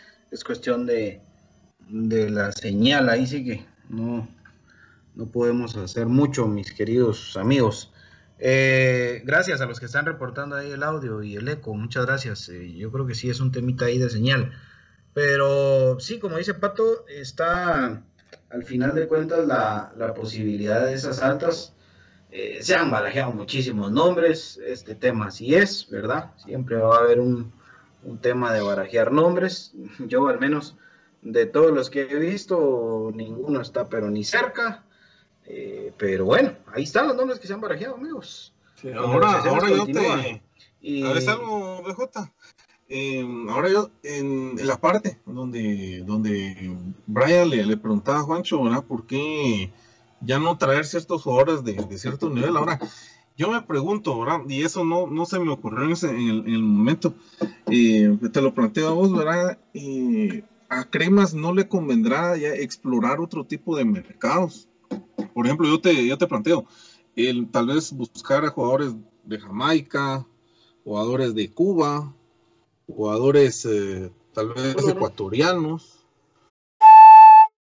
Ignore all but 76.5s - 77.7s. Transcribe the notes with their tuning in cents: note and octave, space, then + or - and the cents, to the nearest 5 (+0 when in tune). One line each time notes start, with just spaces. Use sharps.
A5 -10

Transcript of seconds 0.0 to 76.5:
es cuestión de, de la señal. Ahí sí que no, no podemos hacer mucho, mis queridos amigos. Eh, gracias a los que están reportando ahí el audio y el eco, muchas gracias. Eh, yo creo que sí es un temita ahí de señal. Pero sí, como dice Pato, está al final de cuentas la, la posibilidad de esas altas. Eh, se han barajeado muchísimos nombres, este tema sí es, ¿verdad? Siempre va a haber un, un tema de barajear nombres. Yo al menos de todos los que he visto, ninguno está pero ni cerca. Eh, pero bueno, ahí están los nombres que se han barajeado, amigos. Sí, ahora, ahora yo te. Y, A ver, algo, BJ. Eh, ahora yo, en, en la parte donde, donde Brian le, le preguntaba a Juancho, ¿verdad? ¿Por qué ya no traer ciertos jugadores de, de cierto nivel? Ahora, yo me pregunto, ¿verdad? Y eso no, no se me ocurrió en, ese- en el, en el momento. Eh, te lo planteo a vos, ¿verdad? Eh, a Cremas no le convendrá ya explorar otro tipo de mercados. Por ejemplo, yo te, yo te planteo, el, tal vez buscar a jugadores de Jamaica, jugadores de Cuba, jugadores eh, tal vez ecuatorianos.